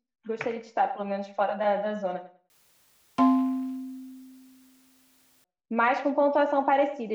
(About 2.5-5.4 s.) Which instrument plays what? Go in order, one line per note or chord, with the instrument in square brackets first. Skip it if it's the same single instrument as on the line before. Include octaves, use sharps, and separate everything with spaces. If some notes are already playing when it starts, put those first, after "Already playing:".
[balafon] C4 F5 C6